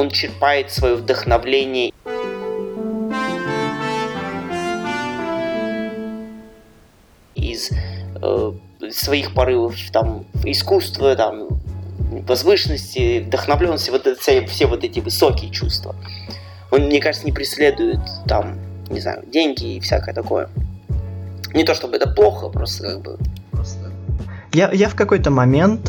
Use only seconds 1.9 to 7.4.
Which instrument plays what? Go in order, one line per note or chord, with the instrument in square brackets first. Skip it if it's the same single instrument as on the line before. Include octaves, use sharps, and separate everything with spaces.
[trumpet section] B3 B4 [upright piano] A4
[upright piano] G3
A4
G3
A3
A3
[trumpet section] C4 C5 [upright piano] D4
[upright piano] F3
[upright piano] D3 [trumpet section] A3 A4
[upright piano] D3
[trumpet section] A3 A4 [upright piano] B3
[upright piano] B3
[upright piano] F2 [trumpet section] G3 G4
[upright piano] F2
[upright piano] F2 [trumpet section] F4
[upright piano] A3
[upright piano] B2 [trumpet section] D4
[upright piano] B2
[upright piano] G3 [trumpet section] E4
[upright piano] B2
A3
A3
A3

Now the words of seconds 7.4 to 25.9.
из э, своих порывов там искусства, там возвышенности, вдохновленности, вот все, все вот эти высокие чувства. Он, мне кажется, не преследует там, не знаю, деньги и всякое такое. Не то чтобы это плохо, просто как бы. Я, я в какой-то момент